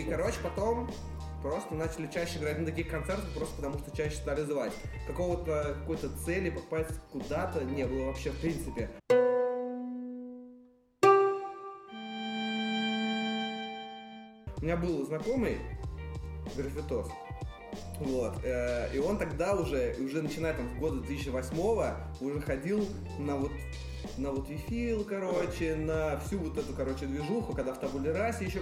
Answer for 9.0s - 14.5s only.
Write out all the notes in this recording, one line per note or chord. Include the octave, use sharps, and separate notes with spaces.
B3
G4
A3 G5